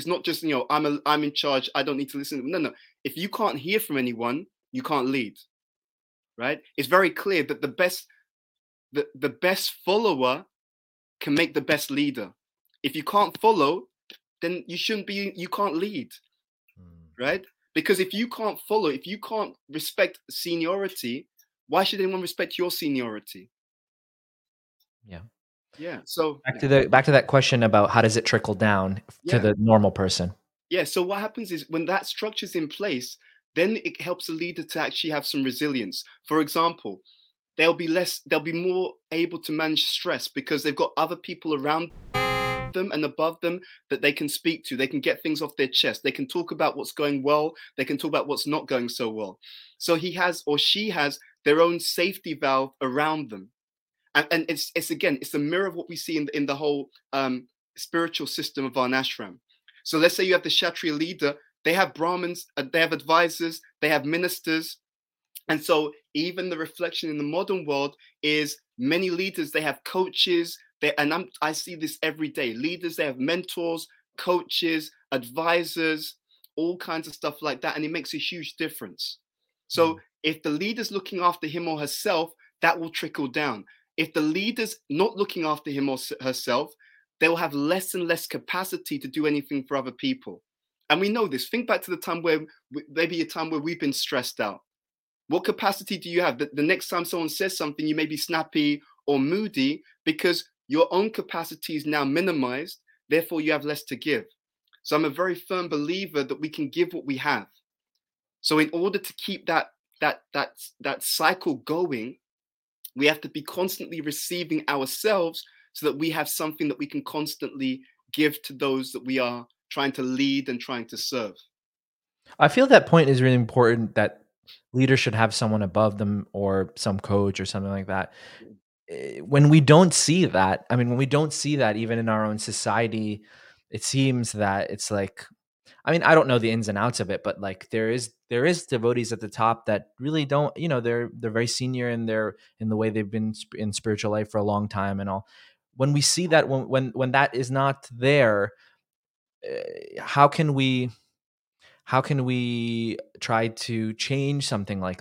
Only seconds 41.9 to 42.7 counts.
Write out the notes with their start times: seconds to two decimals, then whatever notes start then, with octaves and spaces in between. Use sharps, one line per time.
42.14 B1 C3 F3 C4 G#4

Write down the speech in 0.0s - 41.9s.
It's not just, you know, I'm, a, I'm in charge, I don't need to listen. No, no. If you can't hear from anyone, you can't lead, right? It's very clear that the best, the, the best follower can make the best leader. If you can't follow, then you shouldn't be, you can't lead, Hmm. right? Because if you can't follow, if you can't respect seniority, why should anyone respect your seniority? Yeah. Yeah. So Back to the back to that question about how does it trickle down to the normal person? yeah. So what happens is when that structure's in place, then it helps the leader to actually have some resilience. For example, they'll be less, they'll be more able to manage stress because they've got other people around